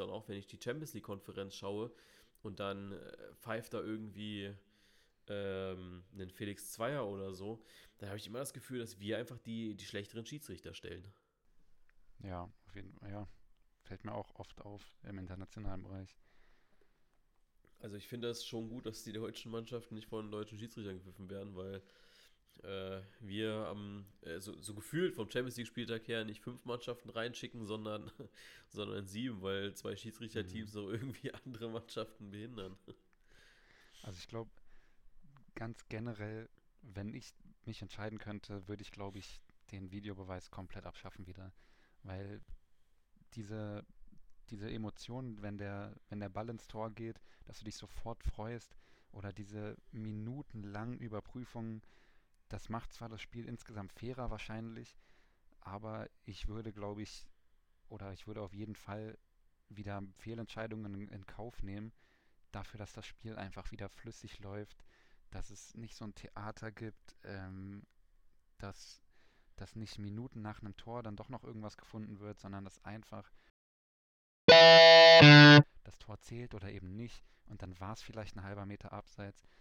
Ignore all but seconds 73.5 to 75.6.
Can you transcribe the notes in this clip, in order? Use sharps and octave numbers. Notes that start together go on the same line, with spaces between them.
B4 E5
D3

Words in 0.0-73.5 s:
Und auch wenn ich die Champions League-Konferenz schaue und dann äh, pfeift da irgendwie ähm, einen Felix Zweier oder so, dann habe ich immer das Gefühl, dass wir einfach die, die schlechteren Schiedsrichter stellen. ja, auf jeden Fall, ja. Fällt mir auch oft auf im internationalen Bereich. Also ich finde es schon gut, dass die deutschen Mannschaften nicht von deutschen Schiedsrichtern gepfiffen werden, weil äh, wir am, äh, so, so gefühlt vom Champions League Spieltag her nicht fünf Mannschaften reinschicken, sondern, sondern sieben, weil zwei Schiedsrichterteams noch irgendwie andere Mannschaften behindern. Also ich glaube, ganz generell, wenn ich mich entscheiden könnte, würde ich, glaube ich, den Videobeweis komplett abschaffen wieder. Weil diese, diese Emotionen, wenn der, wenn der Ball ins Tor geht, dass du dich sofort freust oder diese minutenlangen Überprüfungen, das macht zwar das Spiel insgesamt fairer wahrscheinlich, aber ich würde, glaube ich, oder ich würde auf jeden Fall wieder Fehlentscheidungen in, in Kauf nehmen, dafür, dass das Spiel einfach wieder flüssig läuft, dass es nicht so ein Theater gibt, ähm, dass, dass nicht Minuten nach einem Tor dann doch noch irgendwas gefunden wird, sondern dass einfach